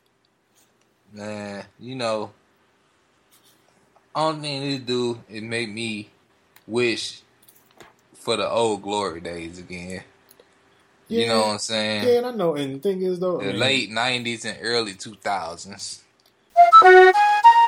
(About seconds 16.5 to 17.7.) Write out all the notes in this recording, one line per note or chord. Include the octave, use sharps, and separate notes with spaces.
F5
E6
F#4
G#5
A#5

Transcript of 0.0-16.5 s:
Man, you know, only thing this do is make me wish for the old glory days again. You know what I'm saying? Yeah, and I know. And the thing is though, I The mean, late '90s and early 2000s.